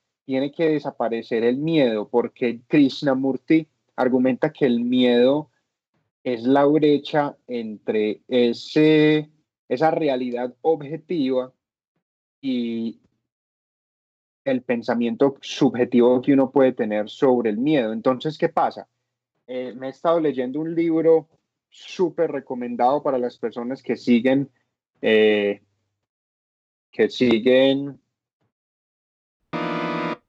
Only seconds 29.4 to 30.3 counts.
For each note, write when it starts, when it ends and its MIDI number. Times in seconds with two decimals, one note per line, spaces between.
29.53 30.13 52
29.53 30.13 53
29.53 30.13 58
29.53 30.13 59
29.53 30.13 62
29.53 30.13 63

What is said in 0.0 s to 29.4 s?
tiene que desaparecer el miedo, porque Krishnamurti argumenta que el miedo es la brecha entre ese, esa realidad objetiva y el pensamiento subjetivo que uno puede tener sobre el miedo. Entonces, ¿qué pasa? Eh, me he estado leyendo un libro súper recomendado para las personas que siguen, eh, que siguen